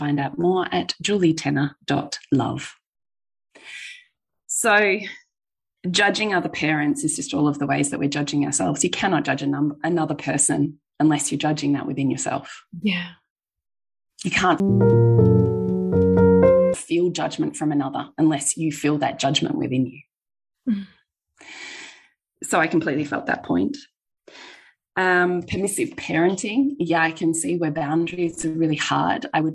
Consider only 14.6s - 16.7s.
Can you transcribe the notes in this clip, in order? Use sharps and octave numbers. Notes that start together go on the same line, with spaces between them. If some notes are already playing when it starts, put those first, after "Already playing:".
Already playing: G3
A#2
A#4
A#2
F#2 A4
F#3
F#3
F#2 A#4
F#2 A#4
F#3 C5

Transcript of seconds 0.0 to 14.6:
find out more at julietenner.love. So, judging other parents is just all of the ways that we're judging ourselves. You cannot judge another person unless you're judging that within yourself. Yeah you can't